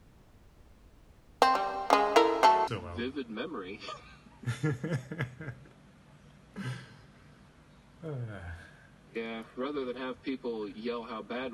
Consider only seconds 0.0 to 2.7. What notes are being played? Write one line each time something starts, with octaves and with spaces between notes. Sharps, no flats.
C4
G3
C#3 G#3
E4 A4 A#4
F#3 A3 A4